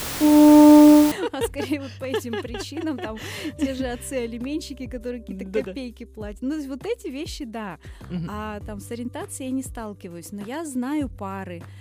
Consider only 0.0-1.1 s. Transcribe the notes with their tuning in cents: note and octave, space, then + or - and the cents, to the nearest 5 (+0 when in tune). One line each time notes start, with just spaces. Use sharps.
D4 +30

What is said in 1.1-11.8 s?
а скорее вот по этим причинам, там, те же отцы-алименщики, которые какие-то копейки платят. Ну, вот эти вещи, да. А там с ориентацией я не сталкиваюсь, но я знаю пары,